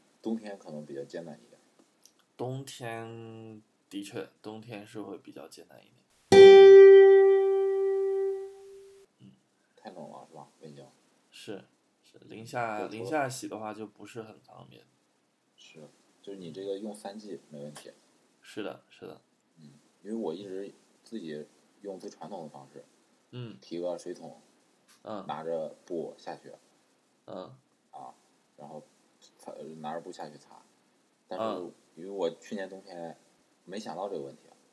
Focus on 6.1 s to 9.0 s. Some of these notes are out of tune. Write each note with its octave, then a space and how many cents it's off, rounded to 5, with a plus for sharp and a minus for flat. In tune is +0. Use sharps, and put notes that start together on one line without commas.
G4 -10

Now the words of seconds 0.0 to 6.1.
冬天可能比较艰难一点。冬天的确，冬天是会比较艰难一点。